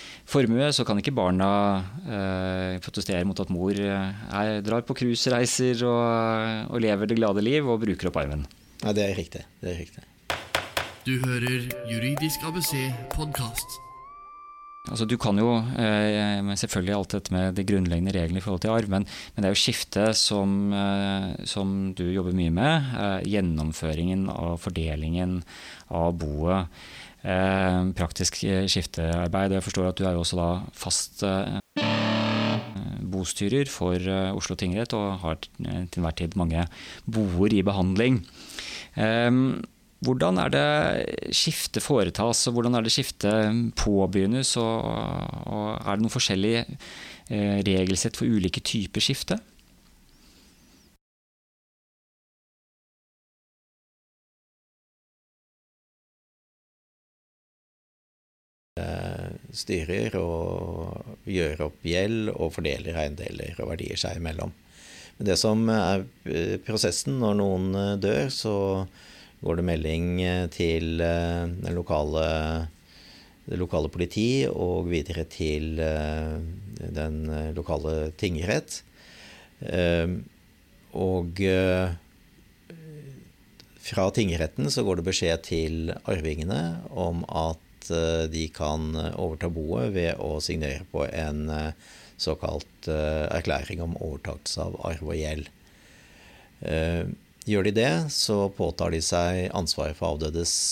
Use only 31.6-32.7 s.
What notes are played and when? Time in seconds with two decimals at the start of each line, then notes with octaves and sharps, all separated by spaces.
31.77 A2 D4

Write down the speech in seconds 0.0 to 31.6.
formue, så kan ikke barna eh, protestere mot at mor eh, er, drar på cruisereiser og, og, lever det glade liv og bruker opp arven. Ja, det er riktig. Det er riktig. Du hører Juridisk ABC podkast. Altså, du kan jo eh, selvfølgelig alt dette med de grunnleggende reglene i forhold til arv, men, men det er jo skiftet som, eh, som, du jobber mye med. Eh, gjennomføringen av fordelingen av boet. Praktisk skiftearbeid. Jeg forstår at du er jo også da fast